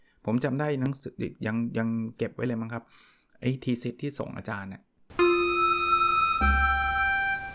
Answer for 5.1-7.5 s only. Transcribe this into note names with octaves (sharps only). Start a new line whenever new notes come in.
F4 D#6 E6
C#2 G5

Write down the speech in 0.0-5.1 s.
ผมจำได้หนังสือยังยังเก็บไว้เลยมั้งครับไอ้ทีซิตที่ส่งอาจารย์น่ะ